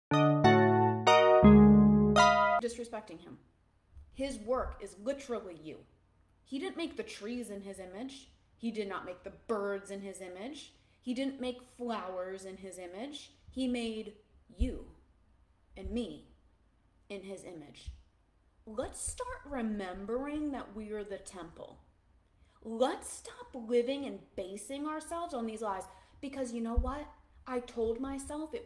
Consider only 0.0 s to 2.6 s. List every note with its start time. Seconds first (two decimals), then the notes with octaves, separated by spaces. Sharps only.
0.11 D3 D#5
0.44 A2 F#4 A5
1.07 F#4 A#4 D#5
1.43 D2 G#3
2.16 D#5 F5 B5